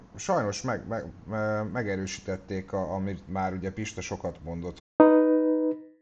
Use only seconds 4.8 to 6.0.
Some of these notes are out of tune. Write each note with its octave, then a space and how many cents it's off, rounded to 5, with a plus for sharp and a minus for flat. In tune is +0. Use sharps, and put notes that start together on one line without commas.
D#4 +0 B4 +0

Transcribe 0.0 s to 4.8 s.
sajnos meg, meg, me- megerősítették, a, amit már ugye Pista sokat mondott,